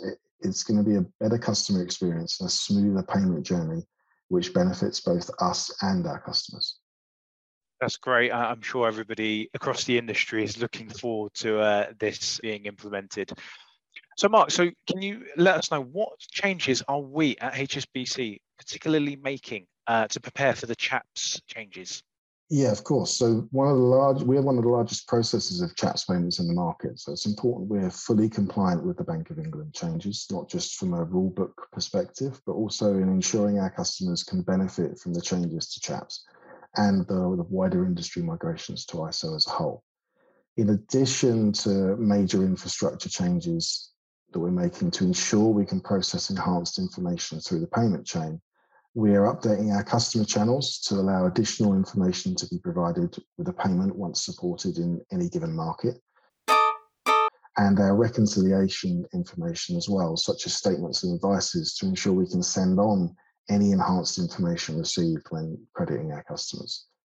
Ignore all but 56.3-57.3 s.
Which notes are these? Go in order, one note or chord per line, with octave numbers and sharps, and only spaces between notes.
A4 D#5 A#5 D6
A4 D#5 A#5 D6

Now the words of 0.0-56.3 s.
it, it's going to be a better customer experience and a smoother payment journey, which benefits both us and our customers. That's great. I'm sure everybody across the industry is looking forward to uh, this being implemented. So, Mark, so can you let us know what changes are we at HSBC particularly making uh, to prepare for the CHAPS changes? Yeah, of course. So one of the large, we're one of the largest processors of CHAPS payments in the market. So it's important we're fully compliant with the Bank of England changes, not just from a rule book perspective, but also in ensuring our customers can benefit from the changes to CHAPS and the, the wider industry migrations to ISO as a whole. In addition to major infrastructure changes that we're making to ensure we can process enhanced information through the payment chain, we are updating our customer channels to allow additional information to be provided with a payment once supported in any given market,